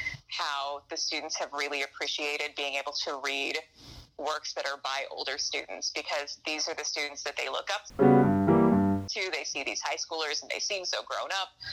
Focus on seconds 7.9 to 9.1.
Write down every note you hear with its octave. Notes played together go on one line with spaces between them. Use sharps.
C#3 G3 B3 F#4
G2
E3 G3 A#3
G2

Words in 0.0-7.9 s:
how the students have really appreciated being able to read works that are by older students because these are the students that they look up